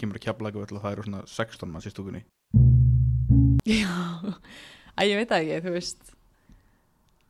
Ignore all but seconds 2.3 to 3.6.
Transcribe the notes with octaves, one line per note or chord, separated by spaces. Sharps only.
C#2 B2 A3
C#2 B2 A3 C#4